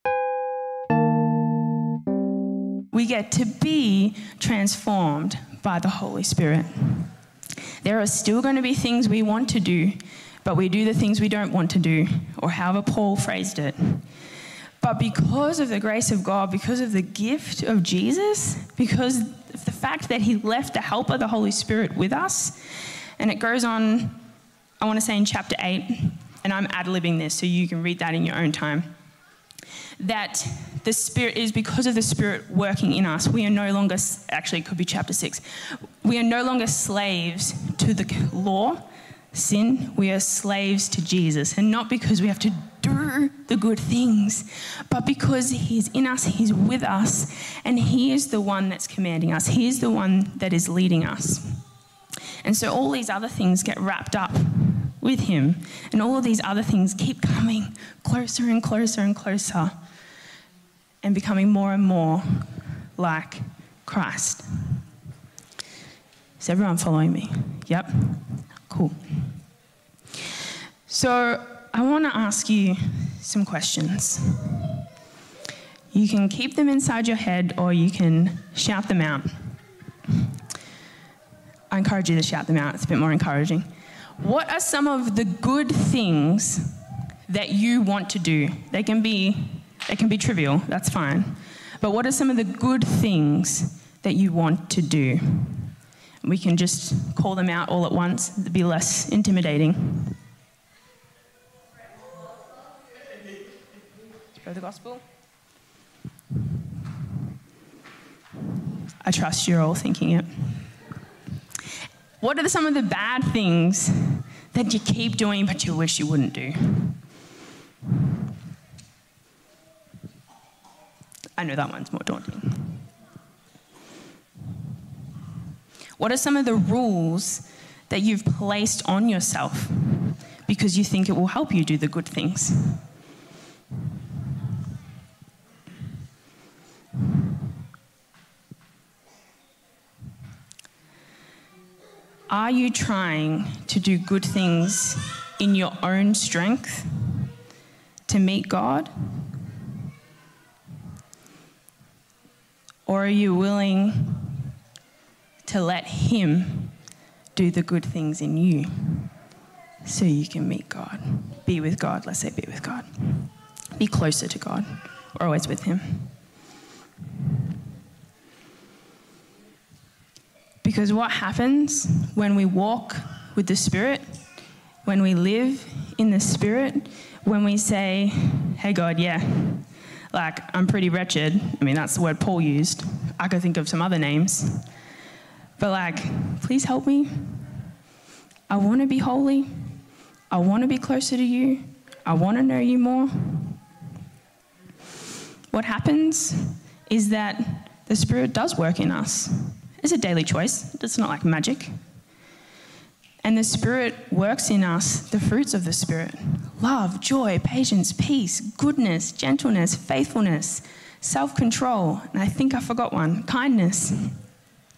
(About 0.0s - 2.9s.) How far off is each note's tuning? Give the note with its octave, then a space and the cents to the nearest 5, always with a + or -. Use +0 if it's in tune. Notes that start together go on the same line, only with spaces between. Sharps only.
C5 -45 G#5 -25
D#3 +0 A#3 -20 A5 +0
G3 +0 C4 +0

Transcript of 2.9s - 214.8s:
We get to be transformed by the Holy Spirit. There are still going to be things we want to do, but we do the things we don't want to do, or however Paul phrased it. But because of the grace of God, because of the gift of Jesus, because of the fact that He left the helper, the Holy Spirit, with us, and it goes on, I want to say in chapter 8, and I'm ad libbing this so you can read that in your own time. That the Spirit is because of the Spirit working in us, we are no longer, actually, it could be chapter 6, we are no longer slaves to the law, sin, we are slaves to Jesus. And not because we have to do the good things, but because He's in us, He's with us, and He is the one that's commanding us, He is the one that is leading us. And so all these other things get wrapped up with Him. And all of these other things keep coming closer and closer and closer and becoming more and more like Christ. Is everyone following me? Yep. Cool. So I want to ask you some questions. You can keep them inside your head or you can shout them out. I encourage you to shout them out, it's a bit more encouraging. What are some of the good things that you want to do? They can be, they can be trivial, that's fine. But what are some of the good things that you want to do? We can just call them out all at once, it'd be less intimidating. Spread the gospel. I trust you're all thinking it. What are some of the bad things that you keep doing but you wish you wouldn't do? I know that one's more daunting. What are some of the rules that you've placed on yourself because you think it will help you do the good things? Are you trying to do good things in your own strength to meet God? Or are you willing to let Him do the good things in you so you can meet God? Be with God, let's say, be with God. Be closer to God, or always with Him. Because what happens when we walk with the Spirit, when we live in the Spirit, when we say, hey, God, yeah, like I'm pretty wretched. I mean, that's the word Paul used. I could think of some other names. But like, please help me. I want to be holy. I want to be closer to you. I want to know you more. What happens is that the Spirit does work in us. It's a daily choice, it's not like magic. And the Spirit works in us the fruits of the Spirit love, joy, patience, peace, goodness, gentleness, faithfulness, self control. And I think I forgot one kindness.